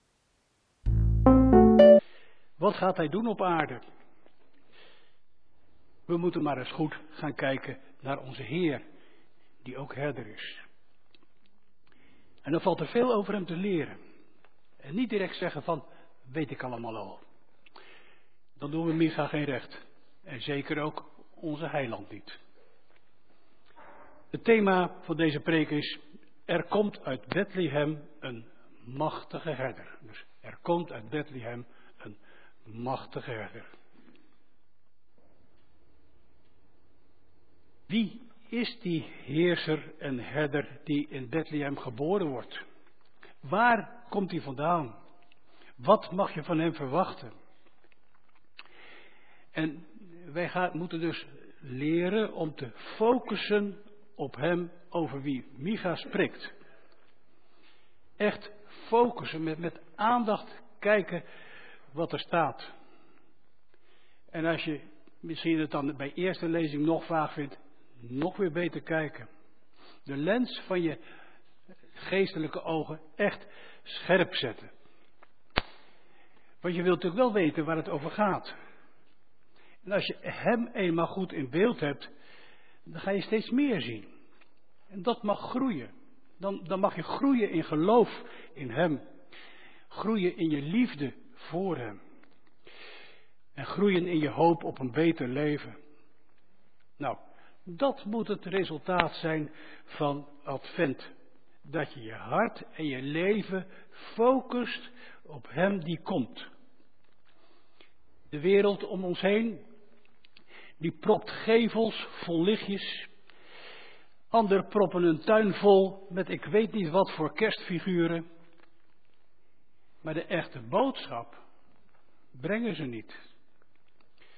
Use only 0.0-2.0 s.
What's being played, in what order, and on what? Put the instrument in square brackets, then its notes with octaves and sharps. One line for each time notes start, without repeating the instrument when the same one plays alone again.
[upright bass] A1
[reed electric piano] C4
A3 F#4
[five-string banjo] D5